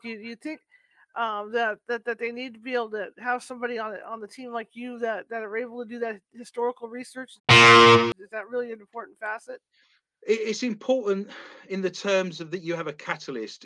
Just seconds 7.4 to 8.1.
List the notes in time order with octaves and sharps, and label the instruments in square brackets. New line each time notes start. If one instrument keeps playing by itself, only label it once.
[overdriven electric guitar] A#2